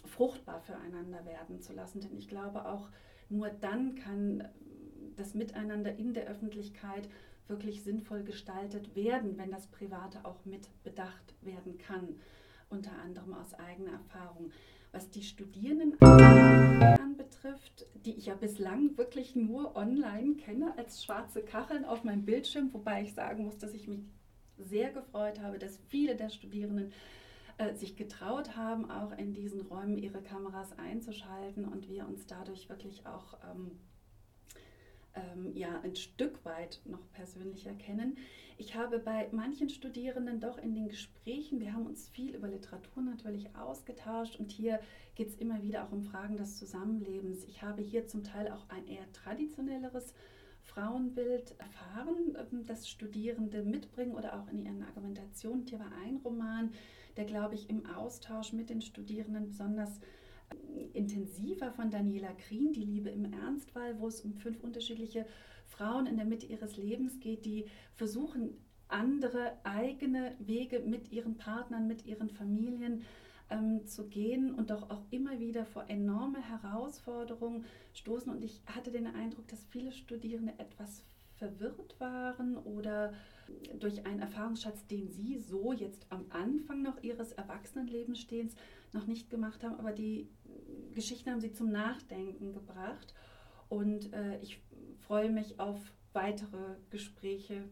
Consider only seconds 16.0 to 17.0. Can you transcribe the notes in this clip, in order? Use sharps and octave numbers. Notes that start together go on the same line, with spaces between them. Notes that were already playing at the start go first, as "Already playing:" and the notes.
C2 C3 G3 E6
A#3 G4
A#2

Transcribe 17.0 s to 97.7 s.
anbetrifft, die ich ja bislang wirklich nur online kenne als schwarze Kacheln auf meinem Bildschirm, wobei ich sagen muss, dass ich mich sehr gefreut habe, dass viele der Studierenden äh, sich getraut haben, auch in diesen Räumen ihre Kameras einzuschalten und wir uns dadurch wirklich auch ähm, ähm, ja, ein Stück weit noch persönlicher kennen. Ich habe bei manchen Studierenden doch in den Gesprächen, wir haben uns viel über Literatur natürlich ausgetauscht und hier geht es immer wieder auch um Fragen des Zusammenlebens. Ich habe hier zum Teil auch ein eher traditionelleres Frauenbild erfahren, ähm, das Studierende mitbringen oder auch in ihren Argumentationen. Hier war ein Roman, der, glaube ich, im Austausch mit den Studierenden besonders ähm, intensiver von Daniela Krien, Die Liebe im Ernstfall, wo es um fünf unterschiedliche Frauen in der Mitte ihres Lebens geht, die versuchen, andere eigene Wege mit ihren Partnern, mit ihren Familien ähm, zu gehen und doch auch immer wieder vor enorme Herausforderungen stoßen. Und ich hatte den Eindruck, dass viele Studierende etwas verwirrt waren oder durch einen Erfahrungsschatz, den sie so jetzt am Anfang noch ihres Erwachsenenlebens noch nicht gemacht haben, aber die Geschichten haben sie zum Nachdenken gebracht. Und äh, ich freue mich auf weitere Gespräche